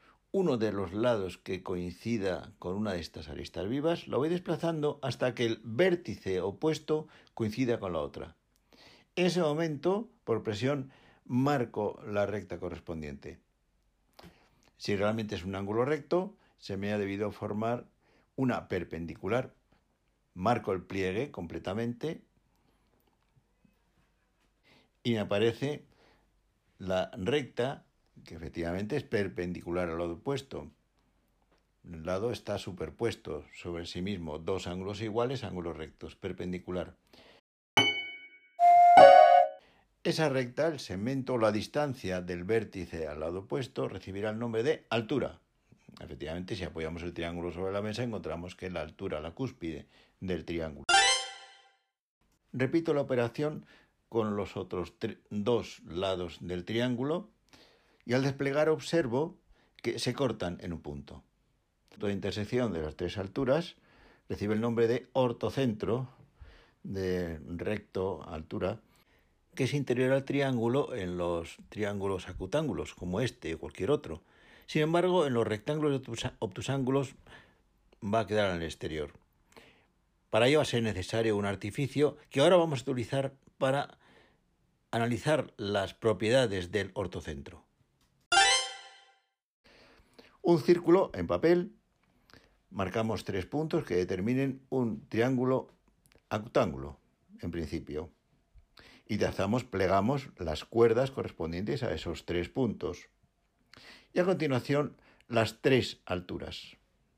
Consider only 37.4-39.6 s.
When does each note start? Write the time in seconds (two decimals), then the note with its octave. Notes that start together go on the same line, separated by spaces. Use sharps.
37.77 C#7 F#7
38.60 F5
38.97 C#5 D#5 F#5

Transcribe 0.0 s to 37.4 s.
uno de los lados que coincida con una de estas aristas vivas, lo voy desplazando hasta que el vértice opuesto coincida con la otra. En ese momento, por presión, marco la recta correspondiente. Si realmente es un ángulo recto, se me ha debido formar una perpendicular. Marco el pliegue completamente y me aparece la recta que efectivamente es perpendicular al lado opuesto. El lado está superpuesto sobre sí mismo, dos ángulos iguales, ángulos rectos, perpendicular.